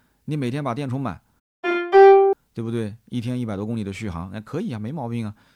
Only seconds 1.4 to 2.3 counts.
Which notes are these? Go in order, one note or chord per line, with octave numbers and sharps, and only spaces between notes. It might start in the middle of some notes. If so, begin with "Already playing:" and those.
F4
G4